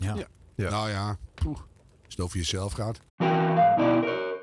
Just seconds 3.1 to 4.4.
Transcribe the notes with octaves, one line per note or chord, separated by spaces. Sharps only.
E3 F#4 A#4 G5
G#2 F5
B2 D#4 E4 D5
A#4 C#5